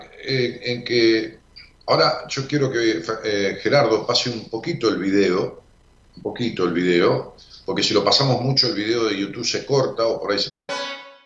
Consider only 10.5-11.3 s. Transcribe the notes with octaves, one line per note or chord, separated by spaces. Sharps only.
B3 C#4